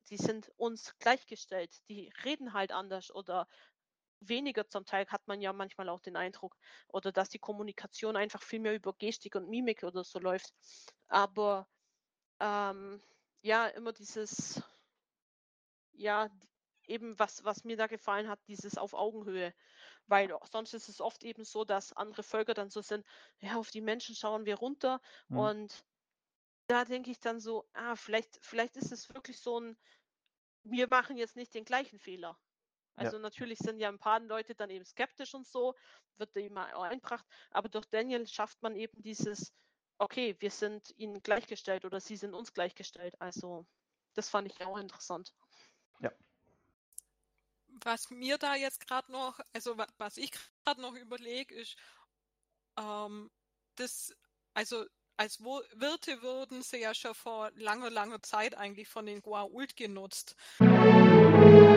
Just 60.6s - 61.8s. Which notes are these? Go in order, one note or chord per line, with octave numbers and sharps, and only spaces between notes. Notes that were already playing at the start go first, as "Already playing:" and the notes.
Already playing: B2 F#3 A3
A4
G#2 E3 A3 A4
G#4